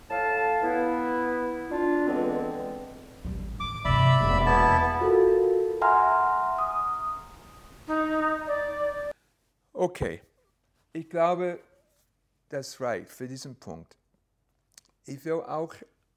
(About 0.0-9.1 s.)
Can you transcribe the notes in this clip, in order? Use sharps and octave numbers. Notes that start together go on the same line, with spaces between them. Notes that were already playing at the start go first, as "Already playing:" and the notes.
A2 F5 A5
B3 E4
D4 F4
C#2 D3 E3 G#3 B3 C4
A1 G3
D#3 D6
G2 C3 D5 E5 B5
G#2
E1 A#3
B3 E4 A5
F4 F#4 A4 A#4
E5 F#5 G#5 A#5 C6 F6
D#6
D#4
D5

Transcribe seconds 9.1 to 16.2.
Okay, ich glaube, das reicht für diesen Punkt. Ich will auch